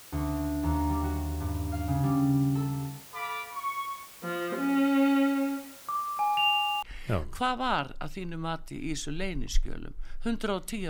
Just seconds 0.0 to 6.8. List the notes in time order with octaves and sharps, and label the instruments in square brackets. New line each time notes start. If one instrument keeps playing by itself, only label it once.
[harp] D2
D#2
G3
F#4
G2
F5
C#3
G3
A4
[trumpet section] A4 F5 B5 D6
C#6
[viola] F3
C#4
[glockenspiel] D6
G#5
F7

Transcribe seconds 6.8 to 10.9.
Já. hvað var að þínu mati í þessu leyniskjölum 110